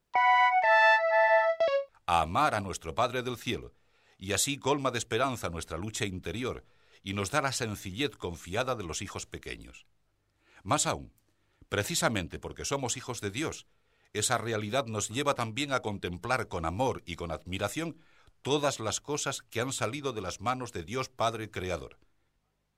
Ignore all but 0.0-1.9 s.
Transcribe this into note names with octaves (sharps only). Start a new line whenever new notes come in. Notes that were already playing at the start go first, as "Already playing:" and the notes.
F#5 B5
E5 A5
A5
E5
C#5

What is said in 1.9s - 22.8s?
a amar a nuestro Padre del Cielo, y así colma de esperanza nuestra lucha interior y nos da la sencillez confiada de los hijos pequeños. Más aún, Precisamente porque somos hijos de Dios, esa realidad nos lleva también a contemplar con amor y con admiración todas las cosas que han salido de las manos de Dios Padre Creador.